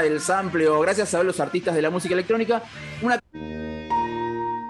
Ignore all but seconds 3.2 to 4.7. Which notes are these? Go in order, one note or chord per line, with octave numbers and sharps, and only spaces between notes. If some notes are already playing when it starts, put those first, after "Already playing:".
D#2 D#4
A#2 A#5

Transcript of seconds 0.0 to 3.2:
el sample o gracias a los artistas de la música electrónica, una